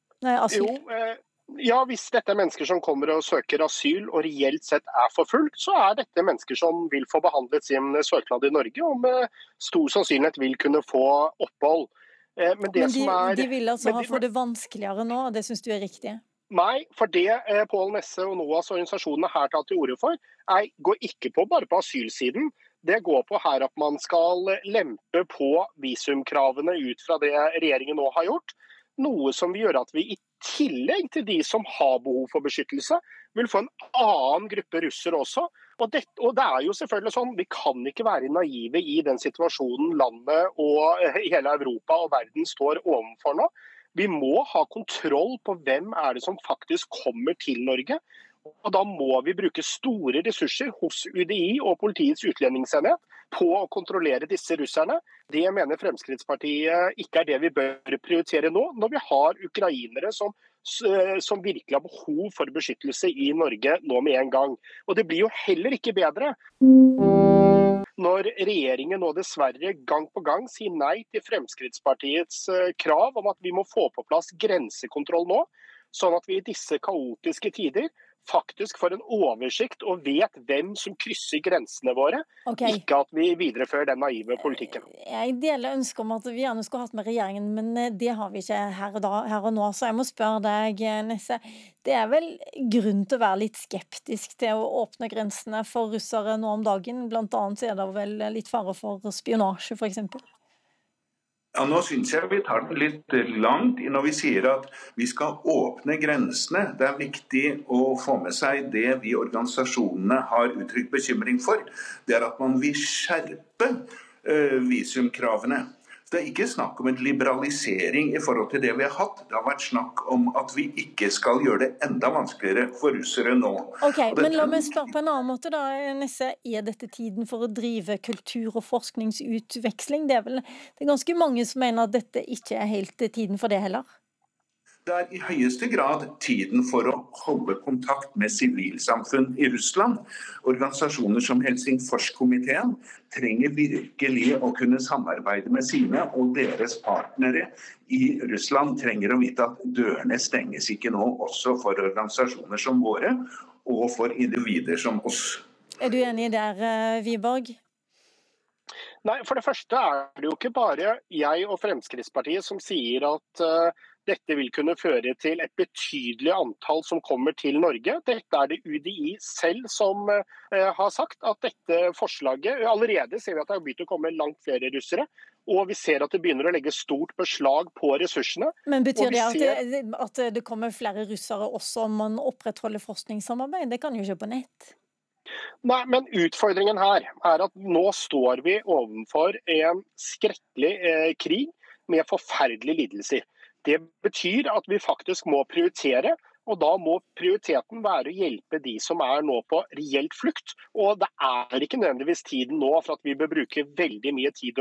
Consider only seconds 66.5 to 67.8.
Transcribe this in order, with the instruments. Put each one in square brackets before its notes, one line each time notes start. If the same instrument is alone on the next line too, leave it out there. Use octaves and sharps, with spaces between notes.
[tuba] C4
[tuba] E2 [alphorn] G3